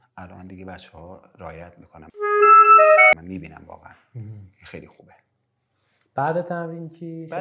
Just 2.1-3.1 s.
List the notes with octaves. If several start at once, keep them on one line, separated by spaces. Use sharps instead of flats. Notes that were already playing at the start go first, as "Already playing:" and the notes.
G#4
E6
E6
D#5
F#5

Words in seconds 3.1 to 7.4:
من می‌بینم واقعا. خیلی خوبه. بعد تمرین چی؟ بعد...